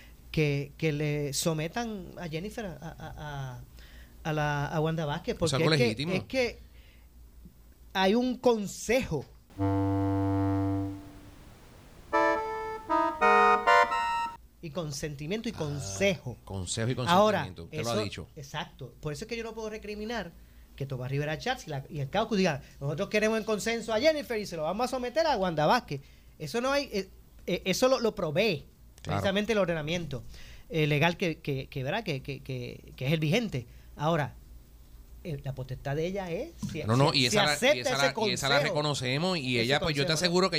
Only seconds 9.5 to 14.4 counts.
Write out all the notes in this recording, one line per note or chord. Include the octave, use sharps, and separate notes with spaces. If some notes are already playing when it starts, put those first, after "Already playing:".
G2
E4 A4 D5
A4
D#4 E4
G#3 A#4 D#5 F#5 D#6
B4 D5 F5 A#5 C6
A#5 E6